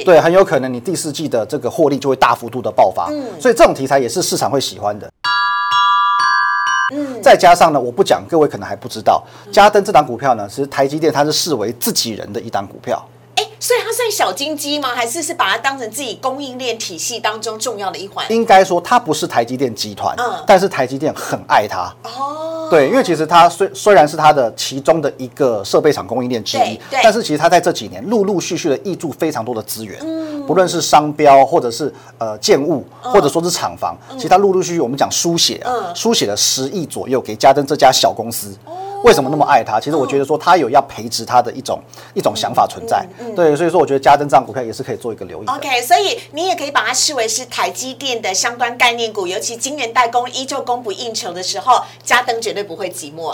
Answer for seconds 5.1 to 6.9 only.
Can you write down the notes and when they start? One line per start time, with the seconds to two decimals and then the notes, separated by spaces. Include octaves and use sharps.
5.24 B5 D6 F6 G#6
5.71 B5 D6 F6
6.19 C6 G6 G#6
6.67 C6 G6